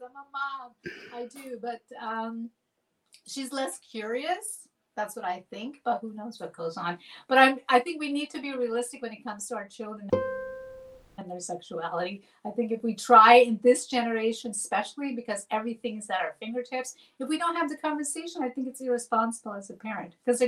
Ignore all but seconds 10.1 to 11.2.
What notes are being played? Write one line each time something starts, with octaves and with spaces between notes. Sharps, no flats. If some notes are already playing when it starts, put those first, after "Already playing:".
C5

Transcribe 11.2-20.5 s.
and their sexuality. I think if we try in this generation, especially because everything is at our fingertips, if we don't have the conversation, I think it's irresponsible as a parent because they're